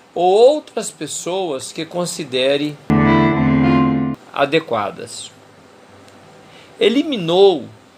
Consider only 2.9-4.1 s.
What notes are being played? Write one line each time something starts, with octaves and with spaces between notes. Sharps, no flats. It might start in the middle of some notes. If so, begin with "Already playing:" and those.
Already playing: E2 D3 A3 D4
E4
E2 D3 A3 C4
F4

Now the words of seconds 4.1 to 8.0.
adequadas. Eliminou